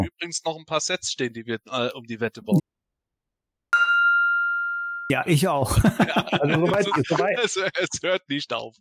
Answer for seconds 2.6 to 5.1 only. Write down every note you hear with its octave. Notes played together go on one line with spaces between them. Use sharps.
F6